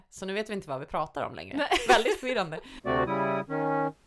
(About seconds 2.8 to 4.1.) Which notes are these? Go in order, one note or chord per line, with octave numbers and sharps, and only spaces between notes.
D2 C3 A3 C4 F#4 D5
C#3 G3 E4 D#6
D#3 C#4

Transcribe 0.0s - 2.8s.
Så nu vet vi inte vad vi pratar om längre. Nej. Väldigt förvirrande.